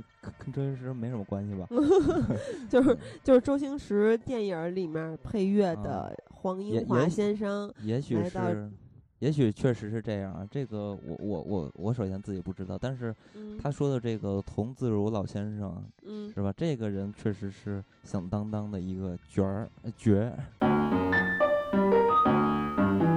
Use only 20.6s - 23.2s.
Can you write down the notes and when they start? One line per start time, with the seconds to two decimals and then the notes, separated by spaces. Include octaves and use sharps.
20.61 D2
20.92 F#2
21.12 A6
21.40 D5
21.73 G3
21.92 A#4
22.08 D#6
22.25 D2
22.78 G2
23.00 E3